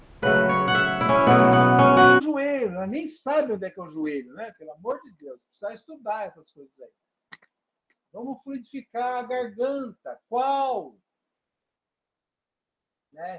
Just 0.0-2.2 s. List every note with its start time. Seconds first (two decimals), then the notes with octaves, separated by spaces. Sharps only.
0.22 C#3 F#3 A3 B4
0.49 C#5
0.68 F#5
0.75 E5
1.01 E4
1.09 C#4
1.27 B2 F#3 A3 B3
1.53 B3
1.79 C#4
1.97 F#4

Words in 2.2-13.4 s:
joelho, ela nem sabe onde é que é o joelho, né? Pelo amor de Deus, precisa estudar essas coisas aí. Vamos fluidificar a garganta. Qual? Né,